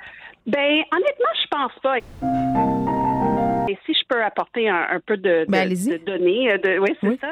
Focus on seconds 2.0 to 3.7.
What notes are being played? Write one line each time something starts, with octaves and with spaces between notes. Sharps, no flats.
C3 F5
G3 A#3 A5
C3 A#5
A5
G3 A#3 G5
F5